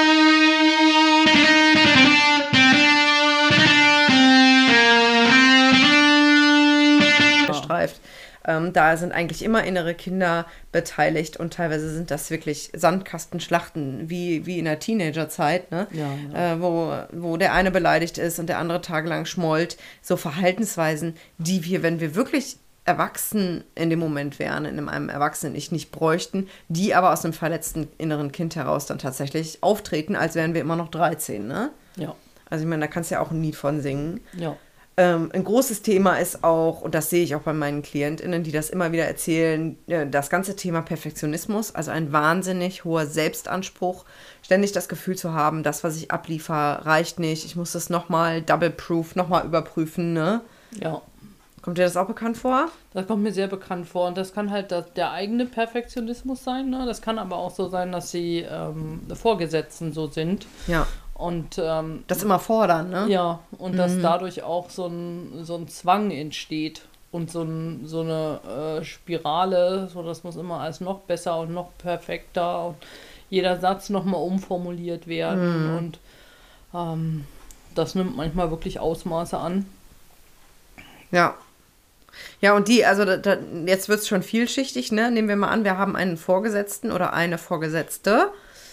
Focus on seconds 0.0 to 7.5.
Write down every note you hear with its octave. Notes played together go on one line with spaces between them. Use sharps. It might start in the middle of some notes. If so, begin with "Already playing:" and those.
Already playing: D#4
D#4
D4
D#4
D#4
D4
C4
D4
C4
D4
D4
D#4
D4
C4
A#3
C4
C4
D4
D4
D4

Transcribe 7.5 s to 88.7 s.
gestreift. Ähm, da sind eigentlich immer innere Kinder beteiligt und teilweise sind das wirklich Sandkastenschlachten wie, wie in der Teenagerzeit, ne? Ja, Äh, wo, wo der eine beleidigt ist und der andere tagelang schmollt. So Verhaltensweisen, die wir, wenn wir wirklich erwachsen in dem Moment wären, in einem erwachsenen Ich nicht bräuchten, die aber aus einem verletzten inneren Kind heraus dann tatsächlich auftreten, als wären wir immer noch 13, ne? Ja, Also ich meine, da kannst du ja auch ein Lied von singen. ja. Ähm, ein großes Thema ist auch, und das sehe ich auch bei meinen KlientInnen, die das immer wieder erzählen, äh, das ganze Thema Perfektionismus, also ein wahnsinnig hoher Selbstanspruch, ständig das Gefühl zu haben, das, was ich abliefer, reicht nicht, ich muss das nochmal double proof, nochmal überprüfen, ne? Ja. Kommt dir das auch bekannt vor? Das kommt mir sehr bekannt vor. Und das kann halt das, der eigene Perfektionismus sein. Ne? Das kann aber auch so sein, dass die ähm, Vorgesetzten so sind. Ja. Und ähm, Das immer fordern, ne? ja, und dass dadurch auch so ein, so ein Zwang entsteht. Und so, ein, so eine äh, Spirale, so das muss immer alles noch besser und noch perfekter und jeder Satz nochmal umformuliert werden. Und ähm, das nimmt manchmal wirklich Ausmaße an. Ja. Ja, und die, also da, da, jetzt wird es schon vielschichtig, ne? Nehmen wir mal an, wir haben einen Vorgesetzten oder eine Vorgesetzte,